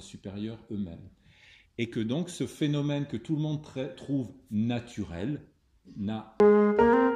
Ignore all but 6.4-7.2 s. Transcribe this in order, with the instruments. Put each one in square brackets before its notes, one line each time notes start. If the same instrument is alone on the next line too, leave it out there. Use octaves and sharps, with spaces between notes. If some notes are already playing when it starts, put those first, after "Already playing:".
Already playing: [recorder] G#3 [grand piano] G#4
[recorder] A#3 [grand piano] A#4
[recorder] C4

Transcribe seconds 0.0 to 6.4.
supérieurs eux-mêmes et que donc ce phénomène que tout le monde trouve naturel n'a